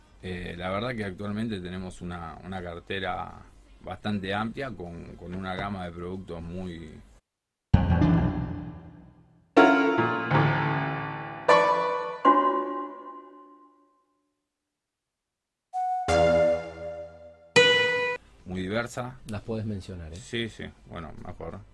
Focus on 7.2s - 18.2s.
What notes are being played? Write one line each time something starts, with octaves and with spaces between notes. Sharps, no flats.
F2
E2
D#2 E3 D4
B1
C#4 E4 F4 A4 A#4 F#5
A#2
A1 D2
B4 D5 A5 B5 C#6
D4 F4 F#4 C#5 C6
F#5
E2 D5 F5
B4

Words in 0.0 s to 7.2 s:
Eh, la verdad que actualmente tenemos una, una cartera bastante amplia con, con una gama de productos muy,